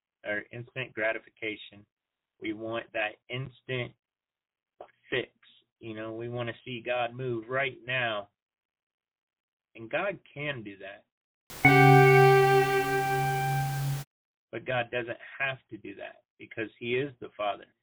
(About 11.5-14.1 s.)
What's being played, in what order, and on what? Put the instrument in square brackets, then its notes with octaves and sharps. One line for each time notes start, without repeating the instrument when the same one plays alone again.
[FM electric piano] C#3 [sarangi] G4 [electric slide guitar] F#5 [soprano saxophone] G5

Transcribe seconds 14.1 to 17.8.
But God doesn't have to do that because he is the Father.